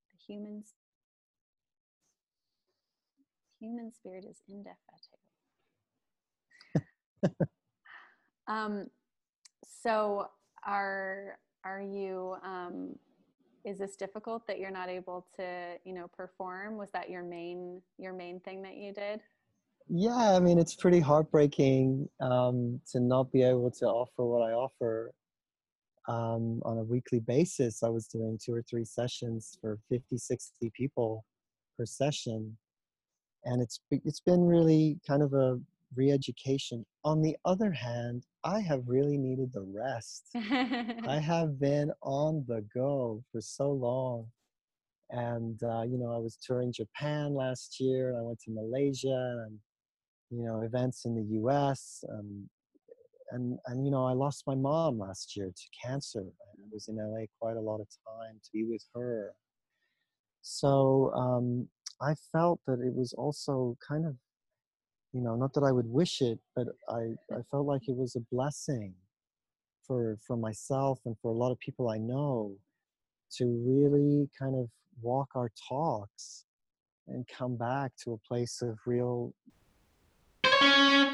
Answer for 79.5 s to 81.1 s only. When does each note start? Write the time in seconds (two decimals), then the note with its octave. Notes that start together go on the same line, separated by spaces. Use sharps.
80.45 C5
80.53 C#5
80.61 C#4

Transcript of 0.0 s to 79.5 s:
humans human spirit is indefatigable. um, so are are you um, is this difficult that you're not able to you know perform? Was that your main your main thing that you did? Yeah i mean it's pretty heartbreaking um, to not be able to offer what i offer um, on a weekly basis. I was doing two or three sessions for 50 60 people per session and it's it's been really kind of a re-education. On the other hand i have really needed the rest. I have been on the go for so long. And uh, you know i was touring japan last year and i went to malaysia and you know events in the us um, and and you know i lost my mom last year to cancer i was in la quite a lot of time to be with her. So um, i felt that it was also kind of you know not that i would wish it but i i felt like it was a blessing for for myself and for a lot of people i know to really kind of walk our talks and come back to a place of real